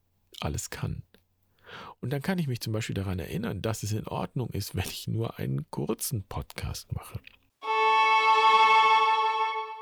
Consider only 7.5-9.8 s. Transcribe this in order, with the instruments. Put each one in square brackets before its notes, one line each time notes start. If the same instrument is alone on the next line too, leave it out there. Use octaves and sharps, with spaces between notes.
[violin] A4 C#6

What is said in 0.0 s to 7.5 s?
alles kann. Und dann kann ich mich zum Beispiel daran erinnern, dass es in Ordnung ist, wenn ich nur einen kurzen Podcast mache.